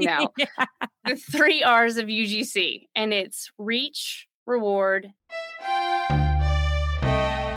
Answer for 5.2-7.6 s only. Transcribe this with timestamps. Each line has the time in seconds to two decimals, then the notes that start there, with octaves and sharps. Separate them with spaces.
5.31 E5
5.61 F4 G5
6.10 D2
6.45 D5
7.02 C2 A3 D#5 G5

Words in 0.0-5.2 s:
now. yeah. The three R's of UGC, and it's reach, reward,